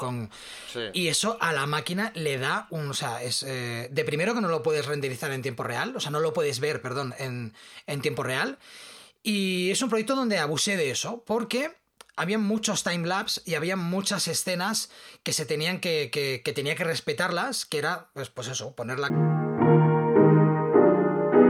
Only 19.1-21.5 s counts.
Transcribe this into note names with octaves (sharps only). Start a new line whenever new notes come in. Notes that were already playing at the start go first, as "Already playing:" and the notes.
Already playing: D#3 A#3 F4 G#4
D#3 A#3 F4 A#4
D#3 G#3 D#4 A#4
F#3 D4 F4 G#4
F#3 B3 D#4 G#4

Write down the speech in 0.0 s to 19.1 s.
Con... Y eso a la máquina le da un. O sea, es. Eh, de primero que no lo puedes renderizar en tiempo real. O sea, no lo puedes ver, perdón, en, en tiempo real. Y es un proyecto donde abusé de eso, porque había muchos timelapse y había muchas escenas que se tenían que, que, tenía que respetarlas, que era, pues, pues, eso, poner la